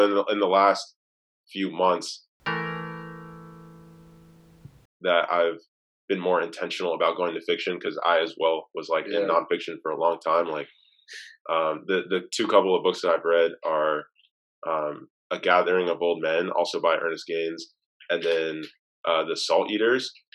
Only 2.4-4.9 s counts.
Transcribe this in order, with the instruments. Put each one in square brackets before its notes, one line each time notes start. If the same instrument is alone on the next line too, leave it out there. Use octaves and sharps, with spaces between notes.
[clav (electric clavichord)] E3 A3 A#4